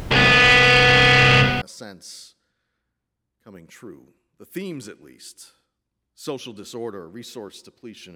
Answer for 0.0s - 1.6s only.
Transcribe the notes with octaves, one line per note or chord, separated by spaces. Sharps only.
C2 B3